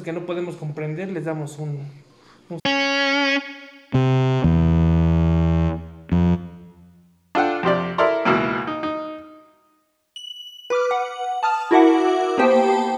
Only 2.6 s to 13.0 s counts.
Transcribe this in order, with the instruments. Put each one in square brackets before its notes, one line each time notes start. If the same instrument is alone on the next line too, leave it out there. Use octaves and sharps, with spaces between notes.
[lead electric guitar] C#4
[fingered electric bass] C3
E2
F2
[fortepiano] D4 F4 A4 F#5 G5
F2 C3 G4 D5
E4 A4 A#4 D5 A#5 C6
C#2 B2 E3 A#3
D#4
D#4
[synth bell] F#7
B4 D6 F6
F#5
A5 D#6 F6
E4 F#4 A#4 E5 F#5 D6
A#3 B3 G4 C5 G5 A5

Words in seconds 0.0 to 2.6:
que no podemos comprender les damos un, un